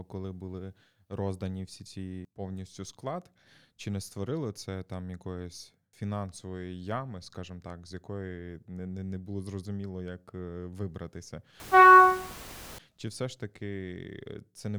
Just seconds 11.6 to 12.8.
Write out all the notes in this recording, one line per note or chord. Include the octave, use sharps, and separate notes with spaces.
F#4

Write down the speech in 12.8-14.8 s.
Чи все ж таки це не